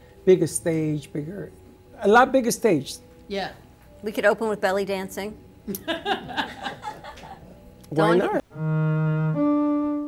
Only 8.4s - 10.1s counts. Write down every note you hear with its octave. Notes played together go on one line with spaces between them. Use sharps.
D#3
D4